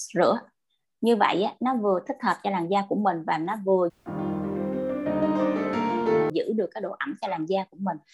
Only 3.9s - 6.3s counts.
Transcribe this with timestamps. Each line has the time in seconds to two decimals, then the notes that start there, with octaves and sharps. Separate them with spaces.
4.06 F2 D#3 G3 F4
4.19 F4
4.31 F4
4.44 G3 G4
4.56 C4 C5
4.72 C4 C5
4.89 D4 D5
5.06 D#2 D3 G3 D#4 D#5
5.22 D#4 D#5
5.35 C5
5.39 D4 D5
5.56 A3 A4
5.73 A#3 A#4
5.90 F4
6.06 D#3 A3 A4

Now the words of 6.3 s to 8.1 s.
giữ được cái độ ẩm cho làn da của mình.